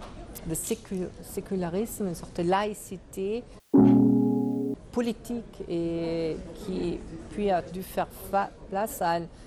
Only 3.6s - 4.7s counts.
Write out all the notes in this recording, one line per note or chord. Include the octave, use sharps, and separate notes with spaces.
B2 G#3 C#4 F#4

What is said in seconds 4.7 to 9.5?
politique et qui puis a dû faire fa- place à un